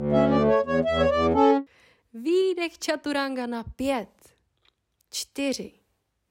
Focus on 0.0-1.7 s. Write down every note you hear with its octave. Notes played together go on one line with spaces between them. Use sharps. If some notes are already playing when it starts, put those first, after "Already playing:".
Already playing: D2
C#4 E5
D5
A3
C#5
E2
C#5
E2 E5
C#5
E2 D5
C#4 A4